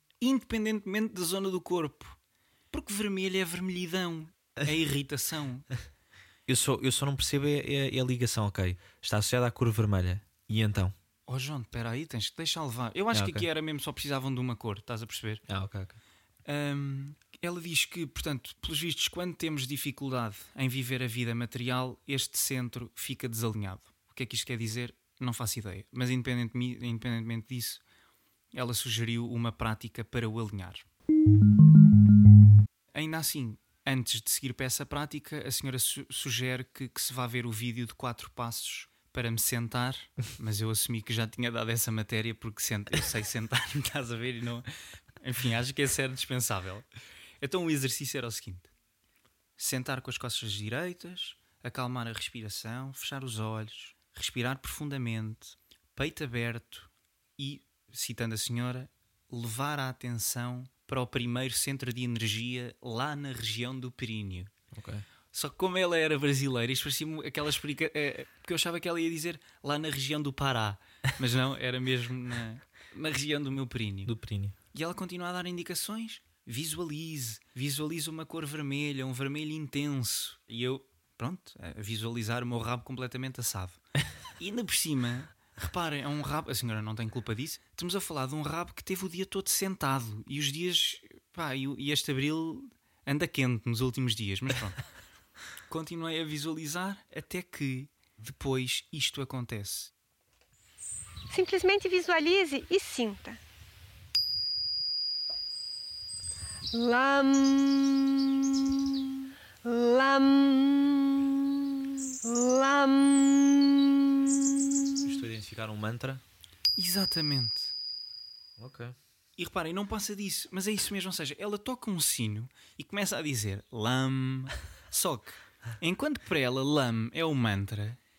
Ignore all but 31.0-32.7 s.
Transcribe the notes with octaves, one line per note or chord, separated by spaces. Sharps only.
D#4
G#2
G#3
D#3
G#3
G#2
G#3
G#2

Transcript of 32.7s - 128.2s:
Ainda assim, antes de seguir para essa prática, a senhora su- sugere que, que se vá ver o vídeo de quatro passos para me sentar, mas eu assumi que já tinha dado essa matéria porque sento, eu sei sentar-me, estás a ver? E não... Enfim, acho que esse era dispensável. Então o exercício era o seguinte: sentar com as costas direitas, acalmar a respiração, fechar os olhos, respirar profundamente, peito aberto e, citando a senhora, levar a atenção para o primeiro centro de energia lá na região do períneo. Ok. Só que como ela era brasileira, isto parecia aquela explica... eh, porque eu achava que ela ia dizer lá na região do Pará, mas não, era mesmo na, na região do meu períneo. Do períneo. E ela continua a dar indicações. Visualize, visualize uma cor vermelha, um vermelho intenso. E eu, pronto, a visualizar o meu rabo completamente assado. E ainda por cima, reparem, é um rabo, a senhora não tem culpa disso. Estamos a falar de um rabo que teve o dia todo sentado. E os dias, pá, e, e este abril anda quente nos últimos dias, mas pronto. Continuei a visualizar até que depois isto acontece. Simplesmente visualize e sinta. Lam, lam, lam. Estou a identificar um mantra. Exatamente. Ok. E reparem, não passa disso, mas é isso mesmo. Ou seja, ela toca um sino e começa a dizer lam. Só que, enquanto para ela lam é o mantra,